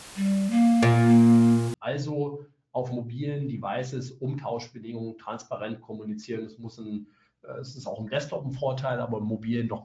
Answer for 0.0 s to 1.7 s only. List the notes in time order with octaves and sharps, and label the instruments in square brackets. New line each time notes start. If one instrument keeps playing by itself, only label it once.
[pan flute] G3
A#3
[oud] A#2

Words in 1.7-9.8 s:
Also auf mobilen Devices Umtauschbedingungen transparent kommunizieren. Es muss ein, äh, es ist auch im Desktop ein Vorteil, aber im mobilen noch